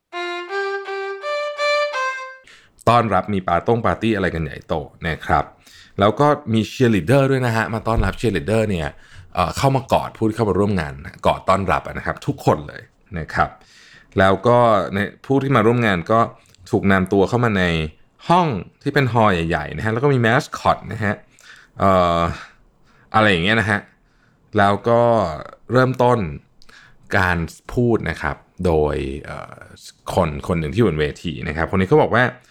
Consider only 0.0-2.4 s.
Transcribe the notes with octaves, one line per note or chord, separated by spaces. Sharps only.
F4
G4
G4
D5
D5
C5